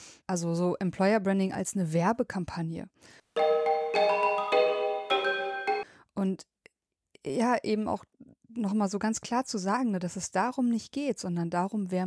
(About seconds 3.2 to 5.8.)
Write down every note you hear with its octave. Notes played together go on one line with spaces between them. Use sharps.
A#4 D#5 G5
G5
G#4 D#5 G5 G#5
B5
B5
D#6
G#4 B4 D#5 G5
G4 C#5 G5 E6
G6
G#4 G5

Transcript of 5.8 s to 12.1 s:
Und ja eben auch nochmal so ganz klar zu sagen, ne, dass es darum nicht geht, sondern darum, wer